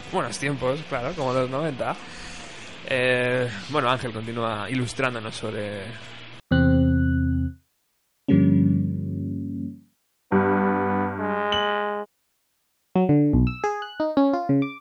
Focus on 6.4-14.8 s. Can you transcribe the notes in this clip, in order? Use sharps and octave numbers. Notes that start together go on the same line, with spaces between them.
E2 C3 C4 F#6
G2 D3 F3 G3 A#3 C#4
G2 B3
G#3
F#7
F#3
D3
B1
E6
G#4
F#6
D#4
C#4
F4
C#3
D6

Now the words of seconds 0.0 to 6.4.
Buenos tiempos, claro, como los 90. Eh, bueno, Ángel continúa ilustrándonos sobre